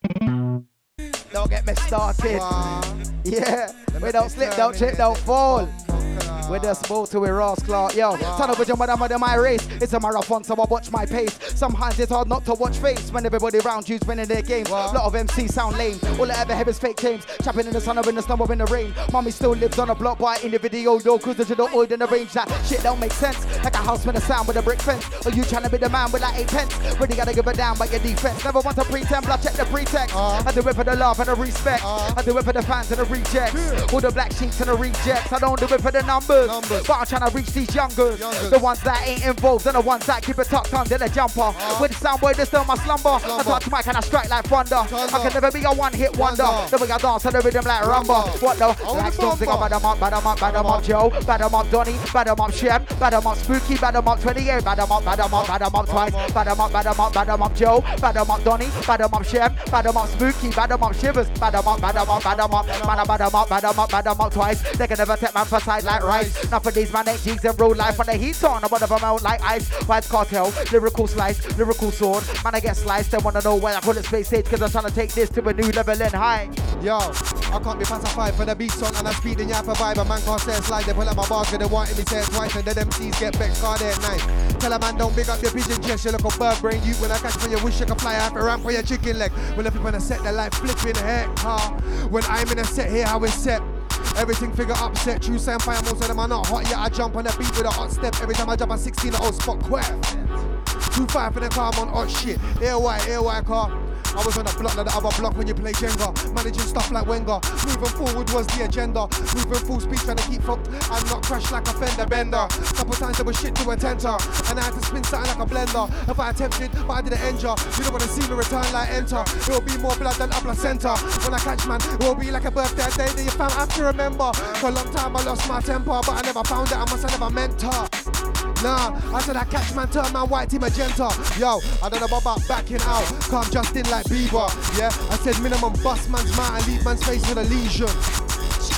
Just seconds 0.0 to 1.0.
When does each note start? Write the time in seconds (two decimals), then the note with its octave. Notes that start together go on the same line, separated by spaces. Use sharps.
0.04 G3
0.10 F3
0.15 F#3
0.21 A3
0.27 B2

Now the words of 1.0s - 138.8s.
Don't get me started. Yeah, we don't slip, don't trip, don't fall. We're just smooth to a Ross Clark. Yo, turn over your madam of my race. It's a marathon, so I watch my pace. Sometimes it's hard not to watch face when everybody around you's winning their game. A lot of MCs sound lame. All I ever have is fake claims. Trapping in the sun or in the snow or in the rain. Mommy still lives on a block, by in the video, yo, cruising to the oil in the range. That shit don't make sense. Like a house with a sound with a brick fence. Or you trying to be the man with like eight pence. Really gotta give it down by your defense. Never want to pretend, but I check the pretext. Uh-huh. I do it for the love and the respect. Uh-huh. I do it for the fans and the rejects. All the black sheets and the rejects. I don't do it for the numbers. But I'm trying to reach these youngers. The ones that ain't involved and the ones that keep it tucked under the jumper. With the sound boy, they still my slumber. I touch mic and I strike like thunder. I can never be a one hit wonder. The way I dance to the rhythm like rumba. What the? Like Storm Singer, bad 'em up, bad 'em up, bad 'em up Joe, bad 'em up Donny, bad 'em up Shem, bad 'em up Spooky, bad 'em up 28, bad 'em up, bad 'em up, bad 'em up twice, bad 'em up, bad 'em up, bad 'em up Joe, bad 'em up Donny, bad 'em up Shem, bad 'em up Spooky, bad 'em up Shivers, bad 'em up, bad 'em up, bad 'em up, man, I bad 'em up, bad 'em up, bad 'em up twice. They can never take man for side like Not for these man ain't G's and real life, and the heat on, of them out like ice. White cartel, lyrical slice, lyrical sword. Man, I get sliced. They wanna know why I call it space stage, cause I'm trying to take this to a new level and high. Yo, I can't be pacified for the beats on and I speed ya for vibe. A man can't say slide, they pull up my bars, cause they wanted me say twice, and then them C's get back car they're. Tell a man don't big up your pigeon chest, you look a bird brain. You when I catch for your wish, you can fly out a ramp for your chicken leg. When the people in a set, their life flipping heck, car. When I'm in a set here, how it's set. Everything figure upset, true sound fire, most of them are not hot yet. I jump on the beat with a hot step. Every time I jump a 16 at old spot quack. Two five for the car, I'm on hot shit. Air white, air white car. I was on a block like the other block when you play Jenga. Managing stuff like Wenger. Moving forward was the agenda. Moving full speed trying to keep up and not crash like a fender bender. Couple times there was shit to a to, and I had to spin something like a blender. If I attempted, but I didn't enter. You don't wanna see me return like enter. It will be more blood than a placenta. When I catch man, it will be like a birthday day that you found I have to remember. For a long time I lost my temper, but I never found it. I must have never meant her. Nah, I said I catch man, turn man white team magenta. Yo, I don't know about backing out. Come just in like Bieber. Yeah, I said minimum bust man's mind and leave man's face with a lesion.